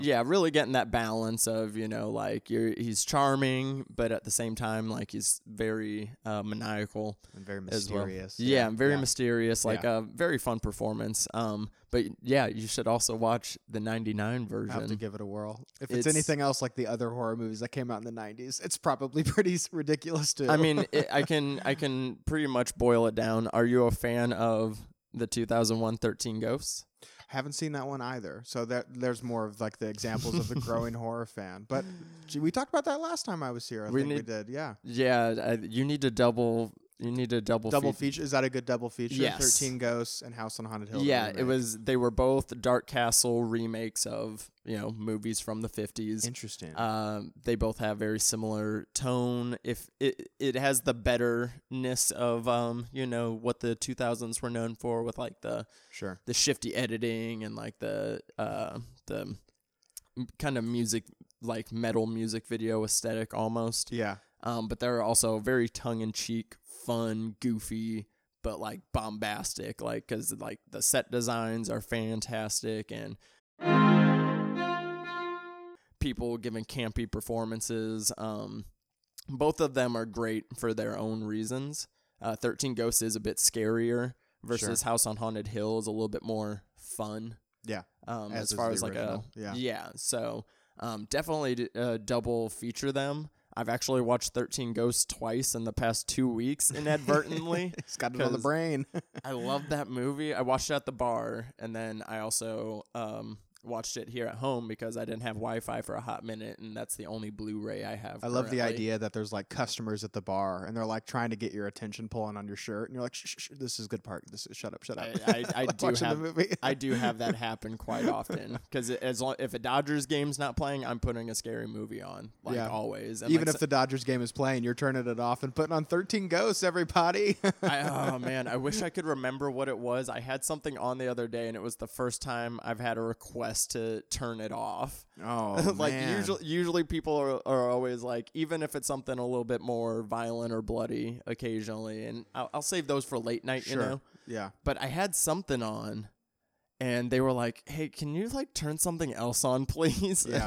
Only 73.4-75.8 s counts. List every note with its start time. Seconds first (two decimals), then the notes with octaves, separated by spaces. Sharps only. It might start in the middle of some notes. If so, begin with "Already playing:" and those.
73.63 D#3 G#3 C4 F4
74.57 F4
75.04 F4